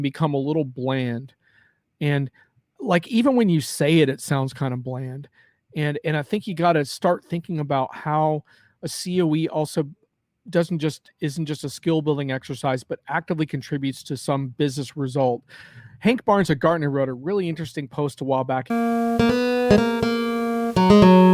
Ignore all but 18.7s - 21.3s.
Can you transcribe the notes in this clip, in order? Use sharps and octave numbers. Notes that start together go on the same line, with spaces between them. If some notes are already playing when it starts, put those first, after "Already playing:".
Already playing: A#3
A#3
B3
G#3
A#3
A#3
F#3
G#3
F#3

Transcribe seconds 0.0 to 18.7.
become a little bland. And like even when you say it it sounds kind of bland. And and i think you got to start thinking about how a coe also doesn't just isn't just a skill building exercise but actively contributes to some business result. Hank barnes at gartner wrote a really interesting post a while back.